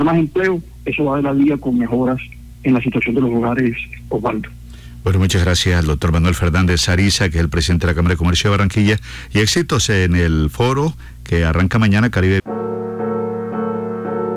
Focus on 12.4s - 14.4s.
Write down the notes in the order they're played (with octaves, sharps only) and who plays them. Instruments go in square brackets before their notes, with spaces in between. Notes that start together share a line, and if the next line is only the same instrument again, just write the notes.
[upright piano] A2 F#3 A#3 F#4 A4
A2 F#3 A#3 F#4 A4
A2 F#3 A#3 F#4 A4
A2 F#3 A#3 F#4 A4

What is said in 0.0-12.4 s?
más empleo, eso va de la vía con mejoras en la situación de los hogares, Osvaldo. Bueno, muchas gracias al doctor Manuel Fernández Ariza, que es el presidente de la Cámara de Comercio de Barranquilla, y éxitos en el foro que arranca mañana, Caribe